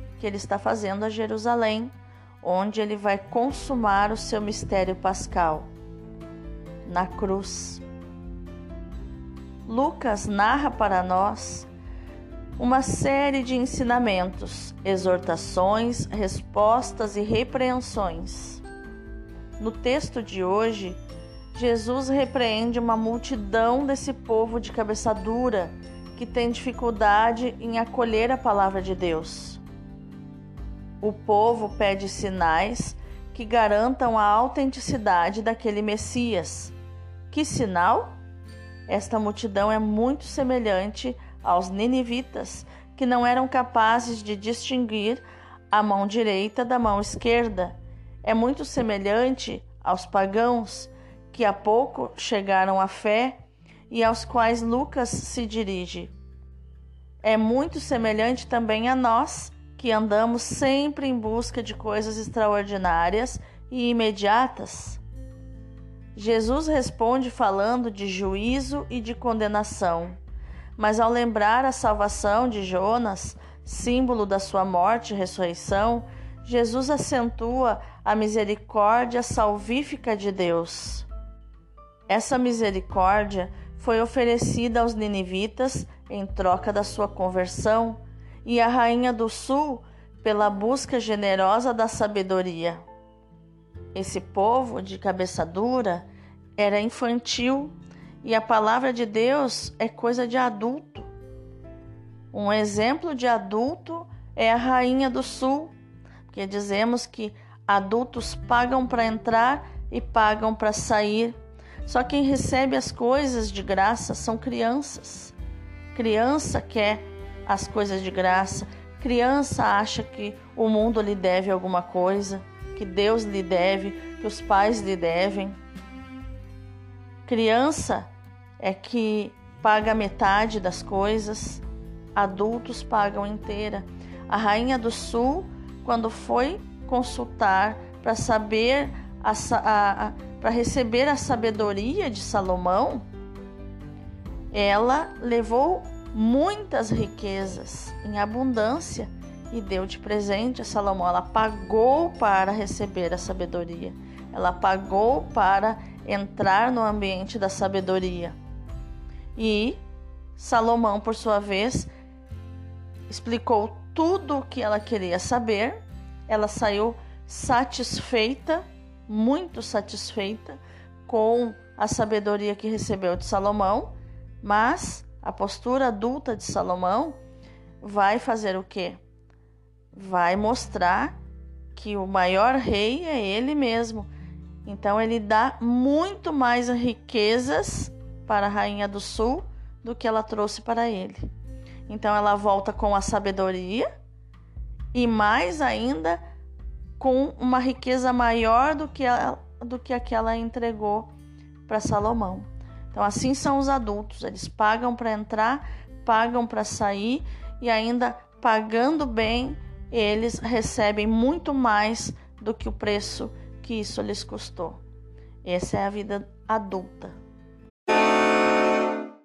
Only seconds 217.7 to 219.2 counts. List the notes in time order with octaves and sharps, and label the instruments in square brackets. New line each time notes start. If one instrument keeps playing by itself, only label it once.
[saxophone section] A3 C4 D4 D#4 F#4